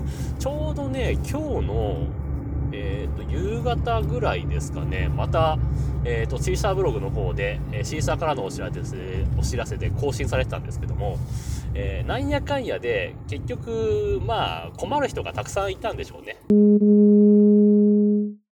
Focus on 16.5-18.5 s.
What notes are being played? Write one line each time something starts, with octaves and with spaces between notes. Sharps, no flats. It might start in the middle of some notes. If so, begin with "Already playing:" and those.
Already playing: G#3
G#3